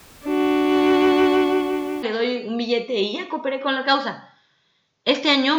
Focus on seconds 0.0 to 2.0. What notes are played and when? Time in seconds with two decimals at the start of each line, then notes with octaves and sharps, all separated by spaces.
0.25 D4 F#4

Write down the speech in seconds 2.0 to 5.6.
le doy un billete y ya cooperé con la causa. Este año